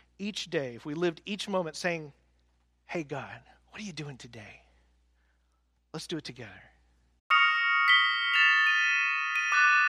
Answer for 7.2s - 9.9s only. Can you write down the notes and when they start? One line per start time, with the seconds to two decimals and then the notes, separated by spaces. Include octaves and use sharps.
7.30 C#6 D#6 F6 A#6 C#7 F7
7.88 B6 G7
8.34 A6 E7 F7
8.67 D#7
9.36 D#7
9.52 D6 F#6 A6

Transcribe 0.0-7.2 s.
each day, if we lived each moment saying, Hey, God, what are you doing today? Let's do it together.